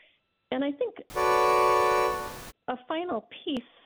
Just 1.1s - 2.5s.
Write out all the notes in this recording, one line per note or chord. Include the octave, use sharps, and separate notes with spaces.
F#4 A4 B4 C#5 D5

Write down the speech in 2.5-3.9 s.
a final piece